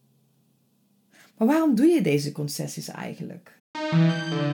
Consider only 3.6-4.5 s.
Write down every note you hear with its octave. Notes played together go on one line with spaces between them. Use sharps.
D#4
E3
G6
D3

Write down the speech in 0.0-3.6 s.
Maar waarom doe je deze concessies eigenlijk?